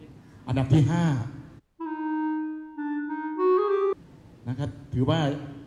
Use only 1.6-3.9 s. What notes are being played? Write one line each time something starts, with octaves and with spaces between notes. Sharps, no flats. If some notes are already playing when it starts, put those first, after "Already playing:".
E4
D#4
D4
D#4
F#4
G#4
G4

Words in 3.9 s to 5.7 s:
นะครับ ถือว่า